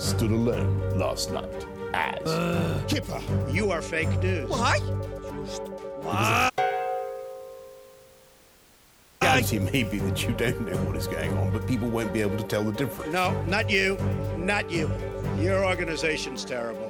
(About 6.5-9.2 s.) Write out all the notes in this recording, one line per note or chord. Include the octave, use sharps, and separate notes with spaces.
G#4 A#4 C5 F#5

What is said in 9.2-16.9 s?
the reality may be that you don't know what is going on, but people won't be able to tell the difference. No, not you. Not you. Your organization's terrible.